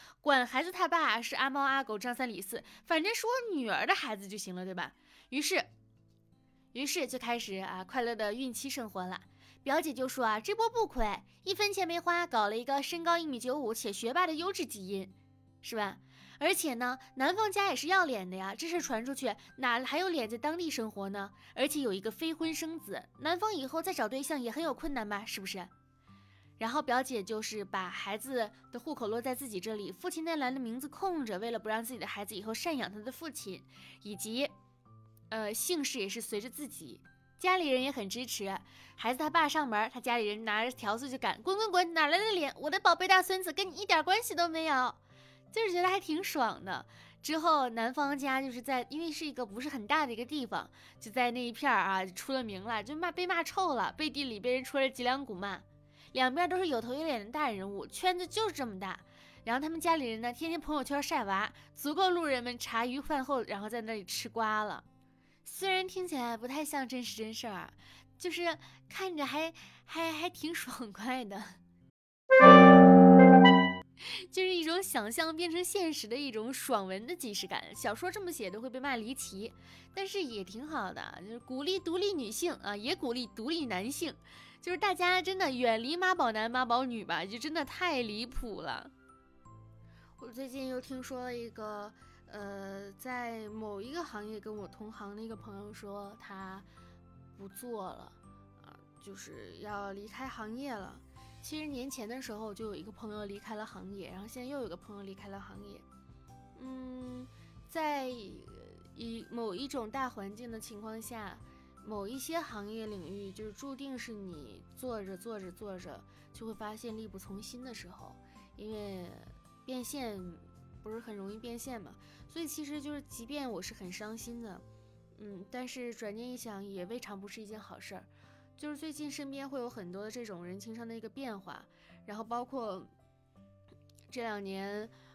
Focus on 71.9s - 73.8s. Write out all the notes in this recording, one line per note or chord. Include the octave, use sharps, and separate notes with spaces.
C5
F#2 F#3 C4 D5
C5
G5
B5